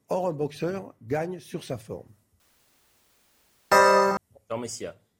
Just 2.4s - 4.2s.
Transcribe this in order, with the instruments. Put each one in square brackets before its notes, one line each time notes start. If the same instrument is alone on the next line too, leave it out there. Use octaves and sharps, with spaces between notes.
[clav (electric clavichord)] G3 [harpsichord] C5 D#5 A5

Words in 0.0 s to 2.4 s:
Or, un boxeur gagne sur sa forme.